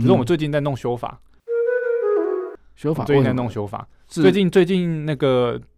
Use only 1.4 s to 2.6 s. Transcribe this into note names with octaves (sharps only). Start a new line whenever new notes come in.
A#4
B4
A#4
G#4
E4
F#4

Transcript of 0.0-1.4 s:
只是我们最近在弄修法，